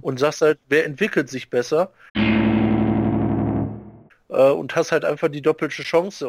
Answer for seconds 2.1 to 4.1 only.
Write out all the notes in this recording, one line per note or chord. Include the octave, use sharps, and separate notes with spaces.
C#2 A2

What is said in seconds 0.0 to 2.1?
und sagst halt, wer entwickelt sich besser